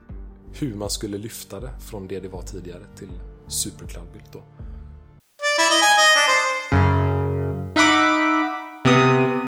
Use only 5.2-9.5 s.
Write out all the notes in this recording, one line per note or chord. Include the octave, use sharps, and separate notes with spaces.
D5
E4
D#5
G#5
D#5
D4
C5
F#2 C#3
D#4 E5 F#5 B5 D6
C3 B3 D#6